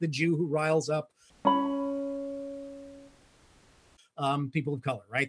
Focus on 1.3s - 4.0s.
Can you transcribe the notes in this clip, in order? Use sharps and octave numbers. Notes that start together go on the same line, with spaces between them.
C#4 B5